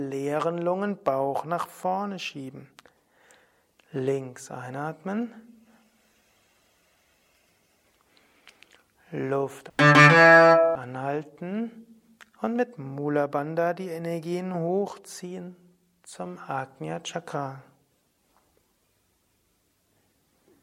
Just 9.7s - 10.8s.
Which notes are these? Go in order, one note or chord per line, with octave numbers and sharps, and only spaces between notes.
D3
D3
E3